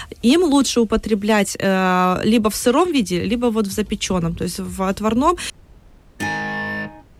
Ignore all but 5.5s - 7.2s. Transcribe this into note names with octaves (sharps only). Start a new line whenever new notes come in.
G#2 D#3 D#4 G#5 A6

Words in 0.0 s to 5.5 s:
им лучше употреблять либо в сыром виде, либо вот в запеченном, то есть в отварном.